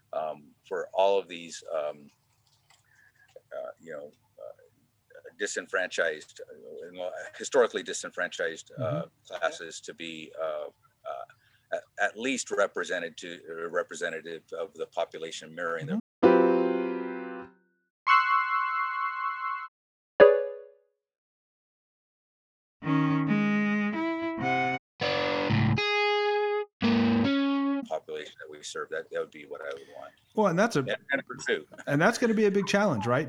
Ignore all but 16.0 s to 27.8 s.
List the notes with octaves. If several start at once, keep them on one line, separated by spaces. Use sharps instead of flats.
F#3 C4 F4 G4 B4
C6 C#6 E6 F#6 C7
G#4 B4 C#5 D5
D#3 C#4
G#3
E4
C3 F#5
B3 D4
C#2 A2
G#4
G#2 A#3
C#4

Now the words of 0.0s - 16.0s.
um, for all of these um, uh, you know uh, disenfranchised uh, historically disenfranchised uh, mm-hmm. classes to be uh, at least represented to uh, representative of the population mirroring mm-hmm.